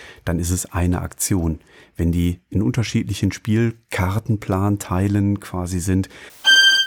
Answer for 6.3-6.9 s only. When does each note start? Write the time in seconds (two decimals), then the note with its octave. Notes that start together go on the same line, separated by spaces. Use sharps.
6.46 G6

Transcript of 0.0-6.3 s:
dann ist es eine Aktion. Wenn die in unterschiedlichen Spielkartenplanteilen quasi sind,